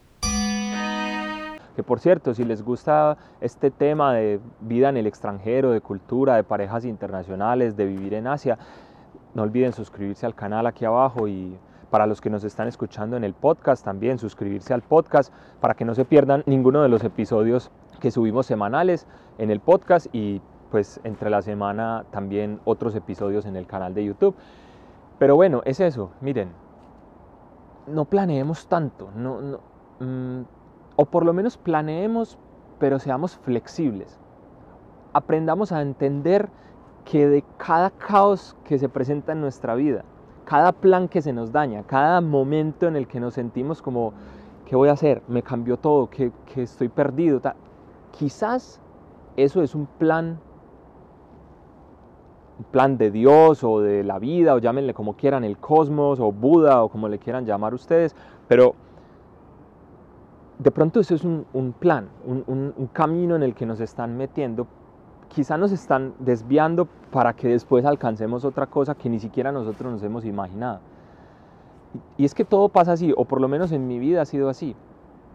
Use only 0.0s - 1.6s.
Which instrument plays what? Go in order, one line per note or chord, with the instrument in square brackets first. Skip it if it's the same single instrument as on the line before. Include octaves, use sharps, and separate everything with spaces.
[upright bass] G#3 [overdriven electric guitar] B3 [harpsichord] D6
[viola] D#4 D#5